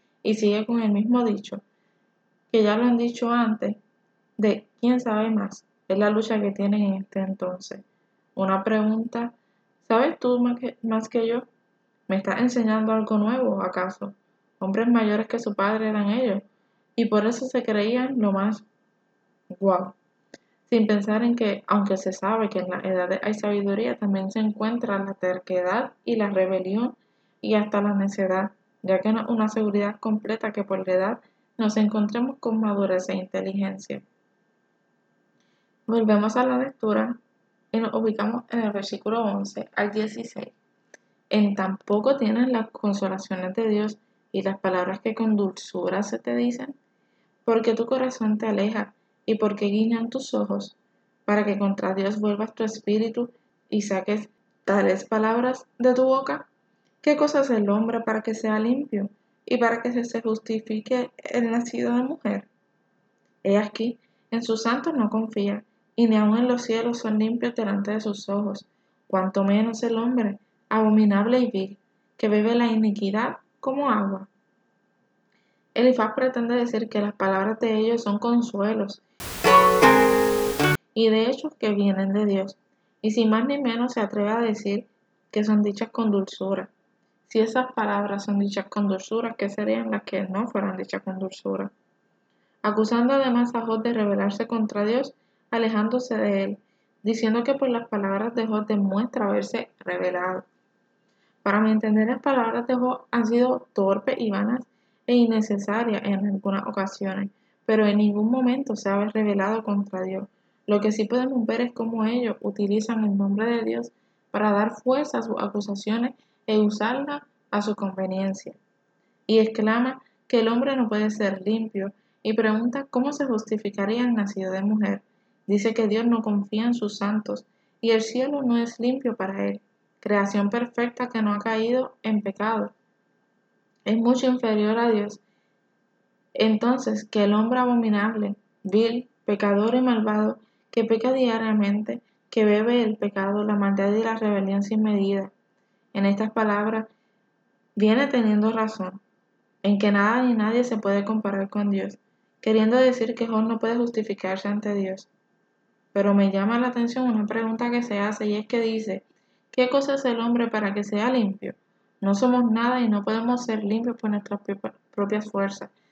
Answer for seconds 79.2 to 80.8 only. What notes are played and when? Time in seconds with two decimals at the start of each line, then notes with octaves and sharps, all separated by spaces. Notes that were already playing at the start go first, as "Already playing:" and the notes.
79.44 F#3 A4 B4 C#5
79.82 G#3 C4 G#4 A#4
80.59 D3 F#4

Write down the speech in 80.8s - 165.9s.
y de hecho que vienen de Dios, y sin más ni menos se atreve a decir que son dichas con dulzura. Si esas palabras son dichas con dulzura, ¿qué serían las que no fueran dichas con dulzura? Acusando además a Job de rebelarse contra Dios, alejándose de él, diciendo que por las palabras de Job demuestra haberse revelado. Para mi entender, las palabras de Job han sido torpes y vanas e innecesaria en algunas ocasiones, pero en ningún momento se ha revelado contra Dios. Lo que sí podemos ver es cómo ellos utilizan el nombre de Dios para dar fuerza a sus acusaciones e usarla a su conveniencia. Y exclama que el hombre no puede ser limpio y pregunta cómo se justificaría el nacido de mujer. Dice que Dios no confía en sus santos y el cielo no es limpio para él, creación perfecta que no ha caído en pecado es mucho inferior a Dios. Entonces, que el hombre abominable, vil, pecador y malvado, que peca diariamente, que bebe el pecado, la maldad y la rebelión sin medida, en estas palabras, viene teniendo razón, en que nada ni nadie se puede comparar con Dios, queriendo decir que Job no puede justificarse ante Dios. Pero me llama la atención una pregunta que se hace y es que dice, ¿qué cosa es el hombre para que sea limpio? No somos nada y no podemos ser limpios por nuestras propias fuerzas,